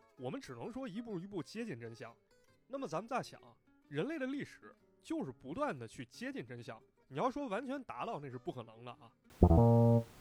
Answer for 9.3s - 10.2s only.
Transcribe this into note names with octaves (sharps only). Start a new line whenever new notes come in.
F2
E2
A#2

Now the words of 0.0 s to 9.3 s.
我们只能说一步一步接近真相。那么咱们再想，人类的历史就是不断的去接近真相，你要说完全达到那是不可能的啊。